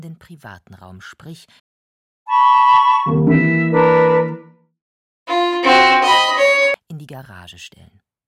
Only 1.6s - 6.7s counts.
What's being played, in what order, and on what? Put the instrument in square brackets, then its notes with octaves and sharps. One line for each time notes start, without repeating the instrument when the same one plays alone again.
[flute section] A5 B5 C#6
[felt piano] D#1 A#3
[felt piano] E3 A#3 [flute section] E5
[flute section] D4 A#4 B4
[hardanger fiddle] F4
C4 F#4
D#5 B5
C#5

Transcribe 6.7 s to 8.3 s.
in die Garage stellen.